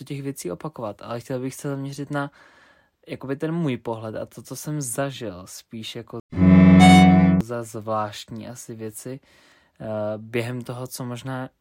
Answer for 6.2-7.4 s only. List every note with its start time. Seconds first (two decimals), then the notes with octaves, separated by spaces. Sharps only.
6.36 F#2 E3
6.79 F#5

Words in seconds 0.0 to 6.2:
těch věcí opakovat, ale chtěl bych se zaměřit na jakoby ten můj pohled a to, co jsem zažil, spíš jako